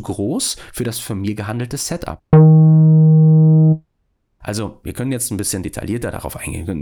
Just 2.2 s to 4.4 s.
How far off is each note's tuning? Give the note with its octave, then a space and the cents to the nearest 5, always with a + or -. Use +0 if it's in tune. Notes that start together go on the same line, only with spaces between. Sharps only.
D#3 +20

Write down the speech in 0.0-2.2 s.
groß für das von mir gehandelte Setup.